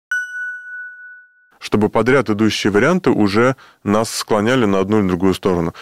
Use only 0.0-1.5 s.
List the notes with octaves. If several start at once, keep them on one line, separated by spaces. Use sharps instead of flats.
F#6